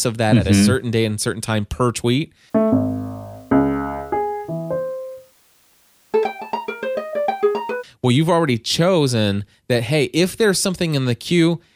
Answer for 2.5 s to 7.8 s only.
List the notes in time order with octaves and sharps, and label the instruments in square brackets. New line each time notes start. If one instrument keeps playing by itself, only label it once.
[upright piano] A3
G#1
C#2
G#4
E3
C5
[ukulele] A4
G5
A5
A#5
A#4
C5
D#5
D5
G5
G#4
A#5
B4